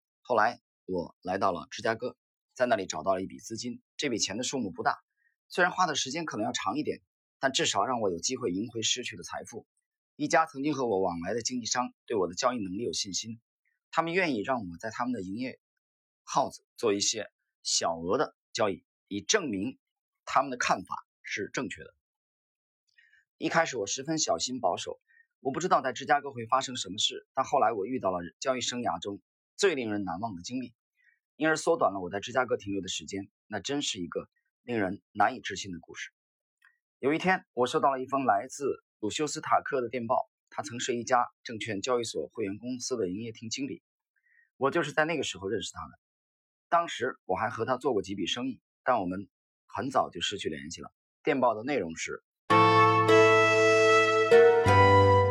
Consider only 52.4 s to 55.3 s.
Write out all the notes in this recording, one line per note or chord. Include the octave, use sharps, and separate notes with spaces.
A2 F3 A4 C#6
E4 A4 E5
A3 F#4 A#4
G2 B3 G4 F5 B5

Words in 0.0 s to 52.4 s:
后来我来到了芝加哥，在那里找到了一笔资金，这笔钱的数目不大，虽然花的时间可能要长一点，但至少让我有机会赢回失去的财富。一家曾经和我往来的经纪商对我的交易能力有信心，他们愿意让我在他们的营业号子做一些小额的交易，以证明他们的看法是正确的。一开始我十分小心保守，我不知道在芝加哥会发生什么事。但后来我遇到了交易生涯中最令人难忘的经历，因而缩短了我在芝加哥停留的时间。那真是一个令人难以置信的故事。有一天，我收到了一封来自鲁修斯塔克的电报，他曾是一家证券交易所会员公司的营业厅经理，我就是在那个时候认识他的。当时我还和他做过几笔生意，但我们很早就失去联系了。电报的内容是。